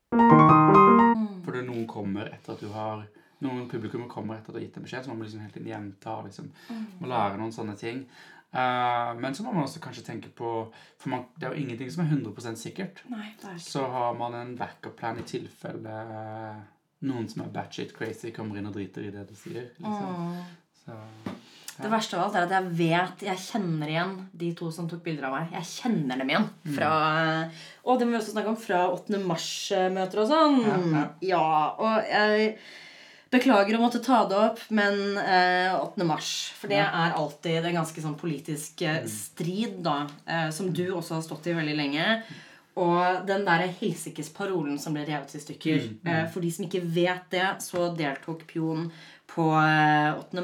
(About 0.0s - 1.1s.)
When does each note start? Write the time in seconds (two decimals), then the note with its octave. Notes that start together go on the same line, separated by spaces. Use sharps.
0.12 A#3
0.19 A#5
0.30 D#3 C6
0.39 C#6
0.49 D#3 C6 D#6
0.68 G3
0.74 C6 D#6
0.87 A#3
0.99 A#5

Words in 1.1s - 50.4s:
For noen kommer etter at du har noen publikum kommer etter at du har gitt en beskjed, så man må liksom helt inn gjenta og liksom, må lære noen sånne ting. Uh, men så må man også kanskje tenke på For man, det er jo ingenting som er 100 sikkert. Nei, er Så har man en backup-plan i tilfelle eh, noen som er batshit crazy, kommer inn og driter i det du sier. Liksom. Så, Det verste av alt er at jeg vet Jeg kjenner igjen de to som tok bilder av meg. Jeg kjenner dem igjen. Fra, Og det må vi også snakke om fra 8. mars-møter og sånn. Ja, Ja, og jeg beklager å måtte ta det opp, men eh, 8. mars For det er alltid en ganske sånn politisk eh, strid, da. Eh, som du også har stått i veldig lenge. Og den der helsikes-parolen som ble revet i stykker. Eh, for de som ikke vet det, så deltok Pion på eh, 8.